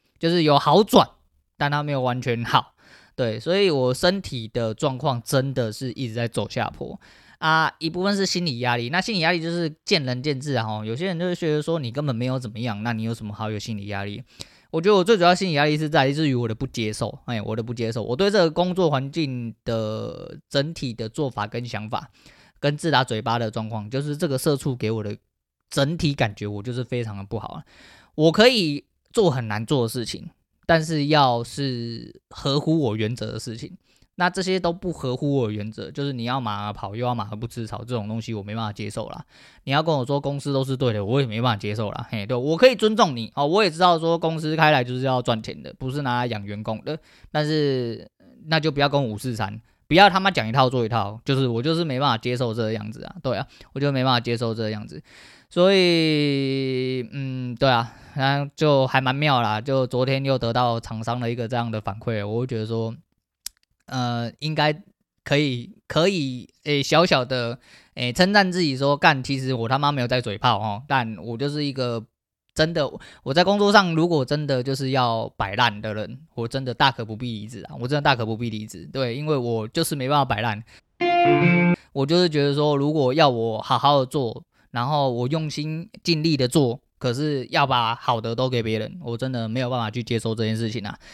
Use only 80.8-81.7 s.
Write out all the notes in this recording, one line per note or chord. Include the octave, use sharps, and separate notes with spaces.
F4
D3
F3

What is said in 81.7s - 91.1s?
我就是觉得说，如果要我好好的做。然后我用心尽力的做，可是要把好的都给别人，我真的没有办法去接受这件事情啊！